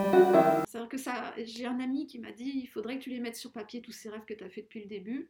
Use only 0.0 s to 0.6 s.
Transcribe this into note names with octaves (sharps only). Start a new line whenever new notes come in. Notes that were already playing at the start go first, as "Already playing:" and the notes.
Already playing: G3
F#4
D#3 E4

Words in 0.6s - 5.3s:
C'est-à-dire que ça, j'ai un ami qui m'a dit il faudrait que tu les mettes sur papier tous ces rêves que tu as fait depuis le début.